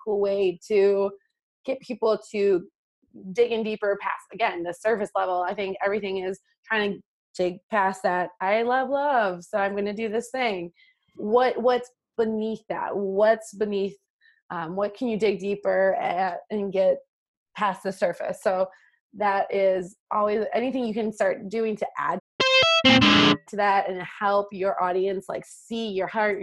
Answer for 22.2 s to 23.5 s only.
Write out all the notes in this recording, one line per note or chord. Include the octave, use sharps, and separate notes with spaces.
C5
E5
A#2 C4
D3 G#3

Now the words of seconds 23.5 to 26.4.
to that and help your audience like see your heart and